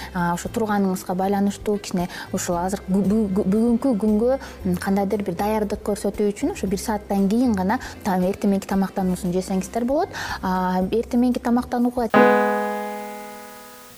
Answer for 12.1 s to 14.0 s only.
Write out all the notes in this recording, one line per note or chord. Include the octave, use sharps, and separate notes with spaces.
G#3 B3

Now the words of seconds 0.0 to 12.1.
ошо турганыңызга байланыштуу кичине ушул азыр бүгүнкү күнгө кандайдыр бир даярдык көрсөтүү үчүн ошо бир сааттан кийин гана эртең мененки тамактануусун жесеңиздер болот. Эртең мененки тамактанууга